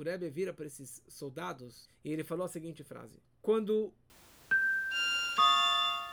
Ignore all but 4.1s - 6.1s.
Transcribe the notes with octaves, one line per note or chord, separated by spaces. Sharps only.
G6
F6
F5 C#6 D#6 A6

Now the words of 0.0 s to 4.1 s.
Rebbe vira para esses soldados e ele falou a seguinte frase: Quando